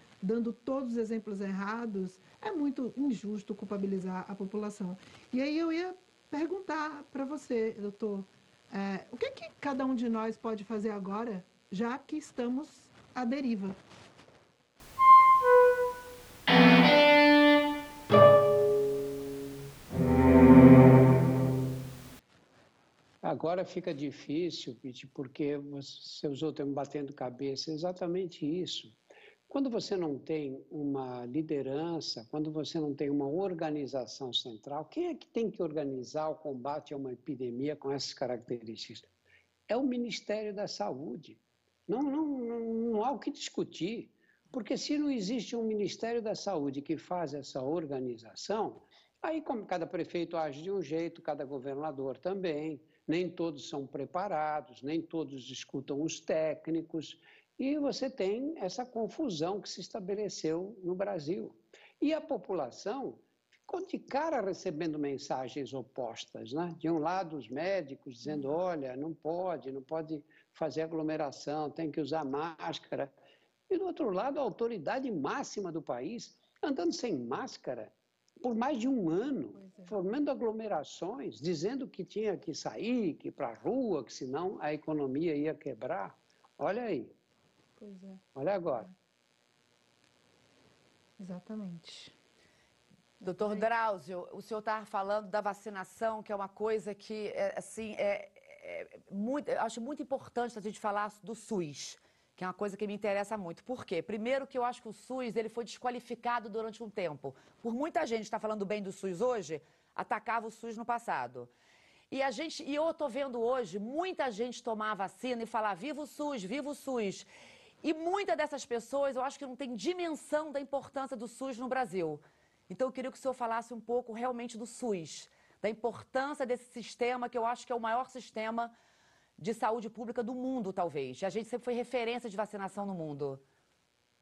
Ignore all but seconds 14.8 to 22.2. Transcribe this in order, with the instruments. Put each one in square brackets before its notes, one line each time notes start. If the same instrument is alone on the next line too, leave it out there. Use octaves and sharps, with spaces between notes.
[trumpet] C6
B4
[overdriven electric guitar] F2 B3
D4
[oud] C#3 G#4 D5
[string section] E2 C3